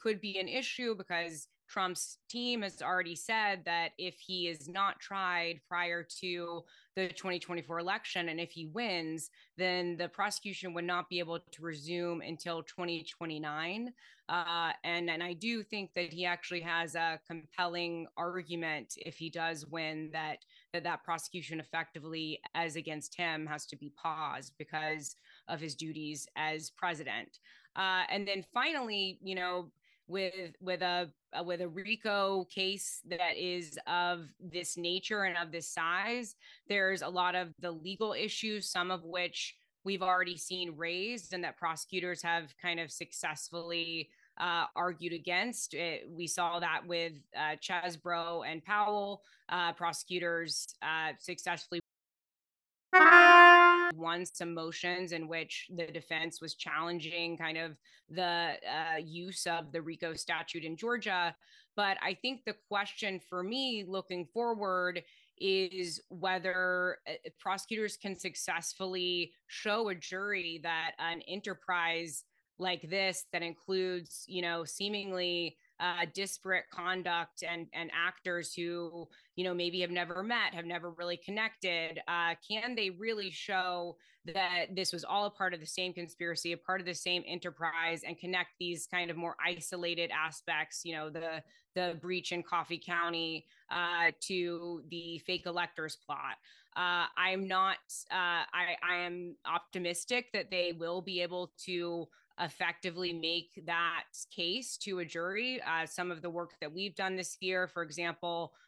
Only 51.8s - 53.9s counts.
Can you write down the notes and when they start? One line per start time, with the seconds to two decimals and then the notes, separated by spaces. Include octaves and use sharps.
52.94 F#4
53.00 D#4
53.05 E4
53.11 F4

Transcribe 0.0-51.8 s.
could be an issue because Trump's team has already said that if he is not tried prior to the 2024 election and if he wins, then the prosecution would not be able to resume until 2029. Uh, and, and I do think that he actually has a compelling argument if he does win that that, that prosecution effectively, as against him, has to be paused because of his duties as president. Uh, and then finally, you know, with with a with a RICO case that is of this nature and of this size, there's a lot of the legal issues, some of which we've already seen raised and that prosecutors have kind of successfully uh, argued against. It, we saw that with uh, Chesebro and Powell. Uh, prosecutors uh, successfully